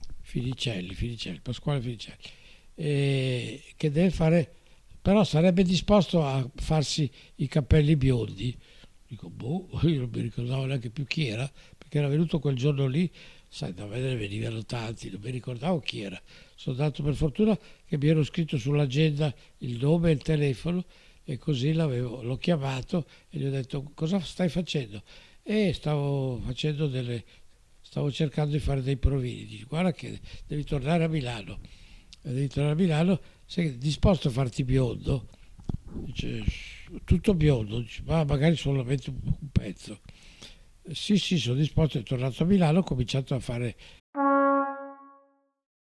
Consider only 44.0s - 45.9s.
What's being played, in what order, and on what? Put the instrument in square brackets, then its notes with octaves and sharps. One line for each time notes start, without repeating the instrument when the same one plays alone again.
[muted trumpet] C#4